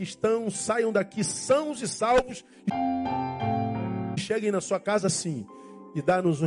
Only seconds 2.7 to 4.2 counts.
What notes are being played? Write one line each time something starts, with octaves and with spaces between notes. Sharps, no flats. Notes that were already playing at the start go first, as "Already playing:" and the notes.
F2 F5 G5
C3 G5 A5
A2 F5 G5
F#3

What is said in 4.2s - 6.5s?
cheguem na sua casa sim. E dá-nos um